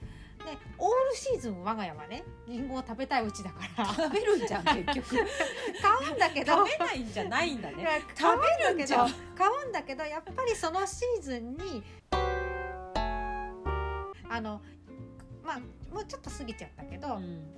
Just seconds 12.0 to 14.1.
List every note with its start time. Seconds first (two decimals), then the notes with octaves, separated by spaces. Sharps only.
12.12 C#2 F#3 G4 B4 C5
12.96 F1 A3 G#5
13.66 D2 G4 A#4 D5